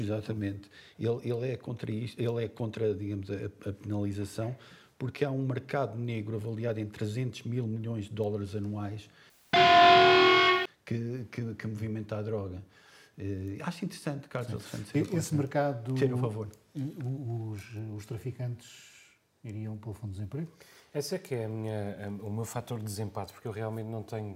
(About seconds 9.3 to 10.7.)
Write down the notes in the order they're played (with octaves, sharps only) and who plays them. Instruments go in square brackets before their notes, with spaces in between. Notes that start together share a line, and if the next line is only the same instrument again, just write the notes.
[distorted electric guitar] F#4 F5